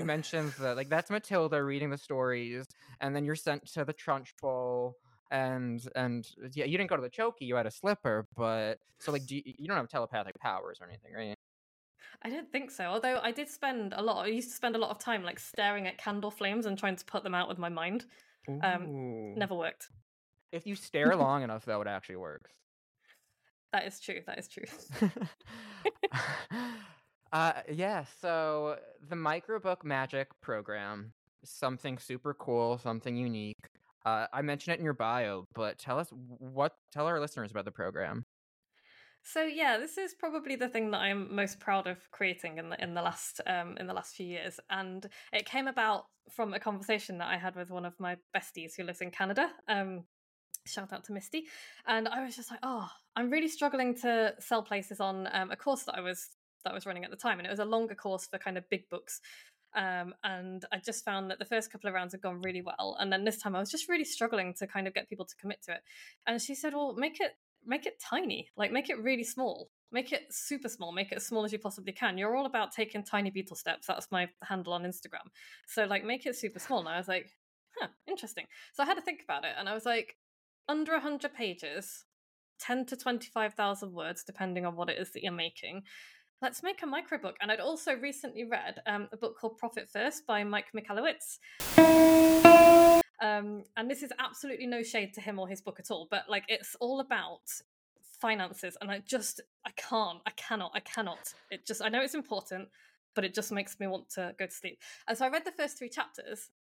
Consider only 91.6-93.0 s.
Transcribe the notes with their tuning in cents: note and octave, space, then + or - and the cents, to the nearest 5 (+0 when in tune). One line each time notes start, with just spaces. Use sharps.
E4 -40
E4 +40